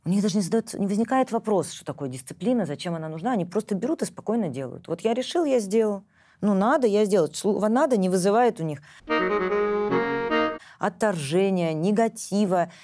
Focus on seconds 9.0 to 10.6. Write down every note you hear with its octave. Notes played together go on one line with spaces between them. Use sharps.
A#3 D#4
F#3
G#3
F#3
G#3
C#3 F#3 A#3
A#3 D#4